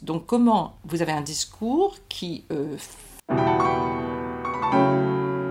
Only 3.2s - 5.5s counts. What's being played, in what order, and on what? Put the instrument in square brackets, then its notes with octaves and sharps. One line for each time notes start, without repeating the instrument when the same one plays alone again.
[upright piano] E2 B2 G3 B3 E4
G5 B5
F#5 A5
C#6
G5 B5
C#6
B5
A5 C#6
C#3 F#3 A3 C#4 E4 G5 B5